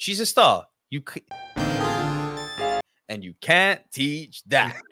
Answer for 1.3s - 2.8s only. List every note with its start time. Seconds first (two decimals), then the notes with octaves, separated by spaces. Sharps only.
1.31 G5
1.56 A1 D3 D#3 A#3 C4 G6
1.80 F4 G#4 G5 A5 D#6
1.98 D3
2.37 A6
2.57 G#1 G#4 F5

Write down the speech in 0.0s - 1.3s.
She's a star. You